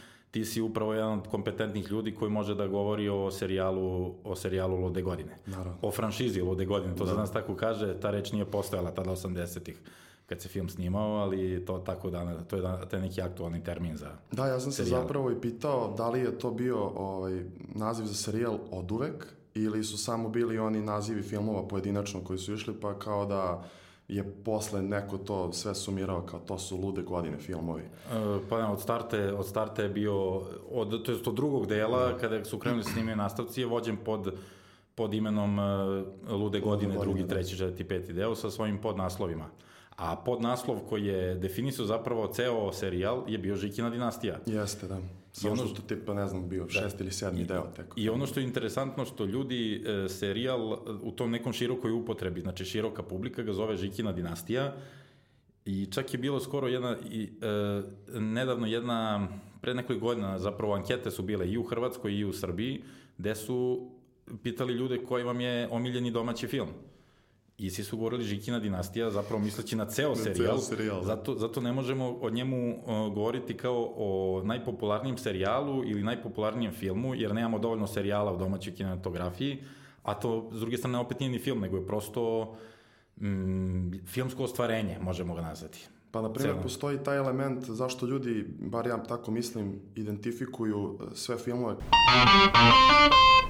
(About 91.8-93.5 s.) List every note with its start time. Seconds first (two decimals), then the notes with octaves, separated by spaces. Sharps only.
91.93 A#5
92.08 B2
92.27 G3
92.54 A#2
92.71 C4
92.89 D4
93.12 C5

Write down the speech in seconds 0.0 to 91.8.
ti si upravo jedan od kompetentnih ljudi koji može da govori o serijalu, o serijalu Lude godine. Naravno. O franšizi Lude godine, to da. za nas tako kaže, ta reč nije postojala tada 80-ih kad se film snimao, ali to tako da, to je, da, to je neki aktualni termin za Da, ja sam serijal. se zapravo i pitao da li je to bio ovaj, naziv za serijal od uvek ili su samo bili oni nazivi filmova pojedinačno koji su išli, pa kao da je posle neko to sve sumirao kao to su lude godine filmovi. E, pa ne, od starte, od starte je bio, od, to je od drugog dela, da. kada su krenuli snimaju nastavci, je vođen pod pod imenom uh, Lude godine, Lude drugi, da. treći, četvrti, peti deo sa svojim podnaslovima. A podnaslov koji je definisao zapravo ceo serijal je bio Žikina dinastija. Jeste, da. Samo ono što tipa, ne znam, bio da. šest ili sedmi deo teko. I ono što je interesantno što ljudi e, serijal u tom nekom širokoj upotrebi, znači široka publika ga zove Žikina dinastija i čak je bilo skoro jedna, i, e, nedavno jedna, pre nekoj godina zapravo ankete su bile i u Hrvatskoj i u Srbiji, gde su pitali ljude koji vam je omiljeni domaći film. I svi su govorili Žikina dinastija, zapravo misleći na ceo serijal. serijal. Da. Zato, zato ne možemo o njemu uh, govoriti kao o najpopularnijem serijalu ili najpopularnijem filmu, jer nemamo dovoljno serijala u domaćoj kinematografiji, a to, s druge strane, opet nije ni film, nego je prosto mm, filmsko ostvarenje, možemo ga nazvati. Pa, na primjer, postoji taj element zašto ljudi, bar ja tako mislim, identifikuju sve filmove